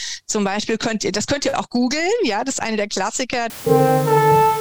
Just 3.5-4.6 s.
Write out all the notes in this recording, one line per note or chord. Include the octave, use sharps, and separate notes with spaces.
D3 D#3 C4
A4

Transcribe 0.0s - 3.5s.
zum Beispiel könnt ihr, das könnt ihr auch googeln, ja, das ist eine der Klassiker